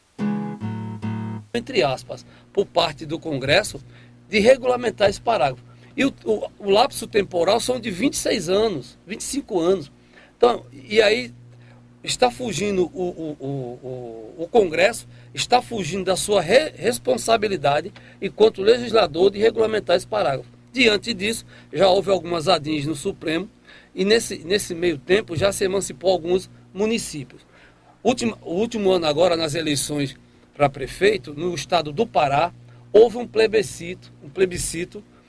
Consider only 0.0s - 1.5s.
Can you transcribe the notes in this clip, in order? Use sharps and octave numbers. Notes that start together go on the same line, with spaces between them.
C#3 E3 G#3 B3 D4
A2 F#3 B3
A2 F#3 B3